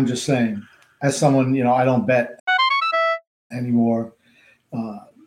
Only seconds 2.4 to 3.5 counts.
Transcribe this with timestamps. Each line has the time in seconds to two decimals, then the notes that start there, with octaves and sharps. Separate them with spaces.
2.48 F#5
2.59 C6
2.70 C#6
2.82 E6
2.93 E5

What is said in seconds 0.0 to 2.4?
just saying, as someone, you know, I don't bet